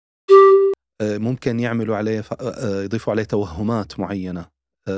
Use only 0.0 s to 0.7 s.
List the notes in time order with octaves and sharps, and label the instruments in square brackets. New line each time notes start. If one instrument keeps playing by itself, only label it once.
[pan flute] G4